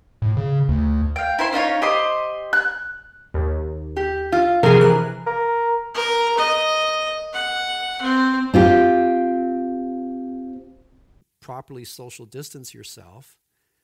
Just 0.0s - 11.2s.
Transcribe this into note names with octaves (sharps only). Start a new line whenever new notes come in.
A2
C#3
D2
F5 G5
E4 C5 C6
C#4 D#4 F4 C#5
G4 C5 D#5 C6
F#6
D#2
G4
F4
C3 F3 G#4 A#4
E3 F#6
A#4
A#4
D#5
F#5
C4
C4 F4 G4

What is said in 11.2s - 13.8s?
properly social distance yourself.